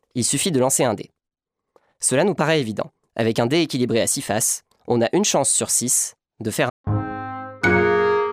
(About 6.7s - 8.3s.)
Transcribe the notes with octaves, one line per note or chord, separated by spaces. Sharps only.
G#2 C4
F#2 A#2 A#3 F4 G#4 F#6 C#7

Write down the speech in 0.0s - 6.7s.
il suffit de lancer un dé. Cela nous paraît évident. Avec un dé équilibré à 6 faces, on a une chance sur 6 de faire